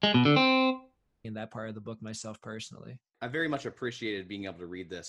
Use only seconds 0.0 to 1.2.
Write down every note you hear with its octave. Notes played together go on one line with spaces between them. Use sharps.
G#3
B2
D3
C4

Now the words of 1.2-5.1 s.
in that part of the book myself personally. I very much appreciated being able to read this